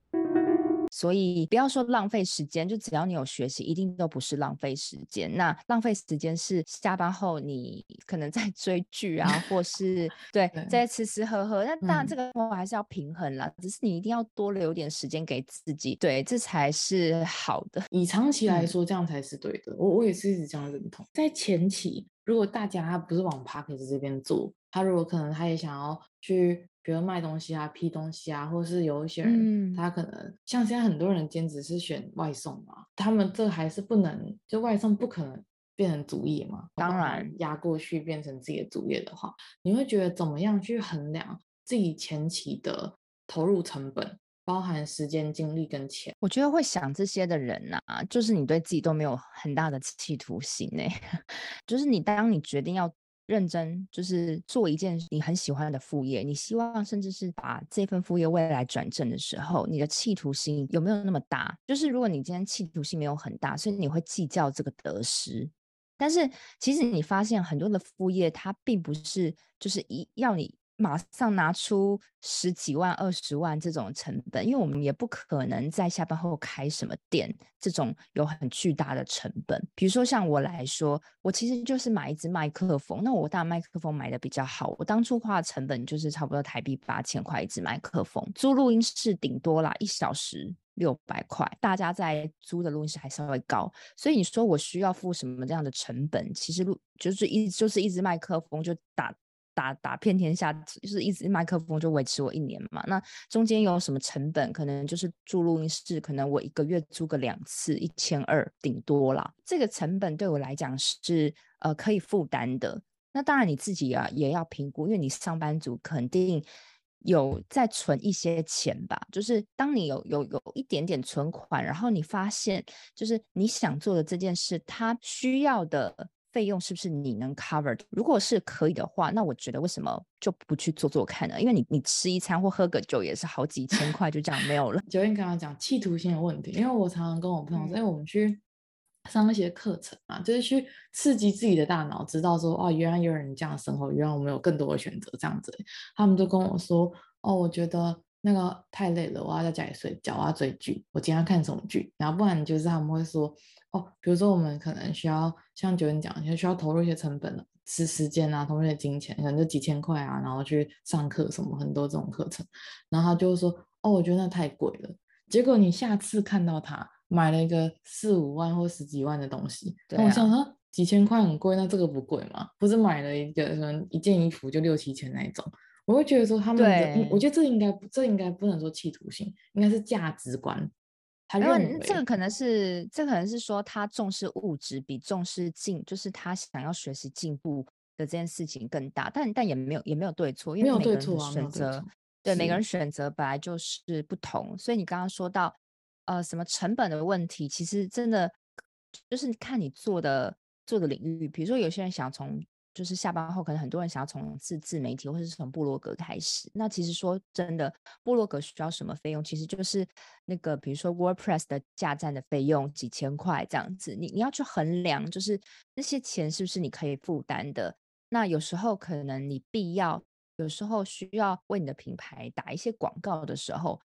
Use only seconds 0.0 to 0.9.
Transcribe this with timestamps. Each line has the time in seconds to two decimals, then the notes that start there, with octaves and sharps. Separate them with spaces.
0.14 E4 F#4
0.25 D#4 F4
0.36 E4 F#4
0.47 F4 G4